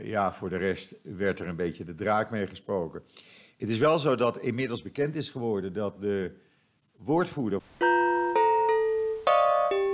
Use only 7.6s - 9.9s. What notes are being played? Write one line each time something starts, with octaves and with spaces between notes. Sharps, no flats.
F4 B4 A#5 G6
A4 C5 A#5
A4
C5 D5 D#5 F5 C#6 D#6
G4